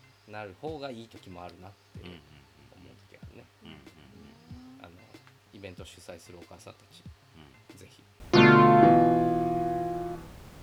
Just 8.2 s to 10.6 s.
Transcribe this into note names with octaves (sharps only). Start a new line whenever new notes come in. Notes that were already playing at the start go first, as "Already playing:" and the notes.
B2 D3 A3 F4
B2 E3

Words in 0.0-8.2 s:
なる方がいい時もあるなって思ううんうん。時があるね。うんうんあのイベント主催するお母さんたちぜひ。